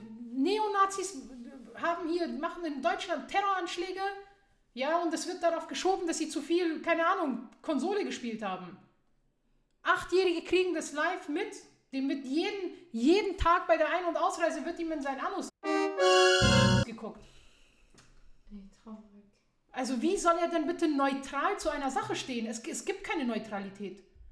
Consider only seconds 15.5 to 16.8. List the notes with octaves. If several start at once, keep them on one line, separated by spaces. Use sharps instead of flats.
D#4 G4
F#4 C#5 F6 F#6 G#6
B1 G2 F#3 A#3 C5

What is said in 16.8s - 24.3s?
geguckt. Ey, traurig. Also wie soll er denn bitte neutral zu einer Sache stehen? Es, es gibt keine Neutralität.